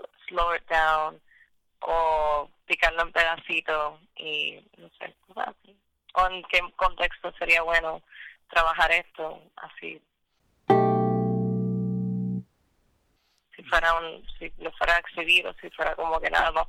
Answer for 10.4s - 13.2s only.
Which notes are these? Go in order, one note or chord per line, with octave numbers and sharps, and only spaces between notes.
B1 A3 G4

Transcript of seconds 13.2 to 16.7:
Si fuera un si lo fuera a exhibir o si fuera como que nada más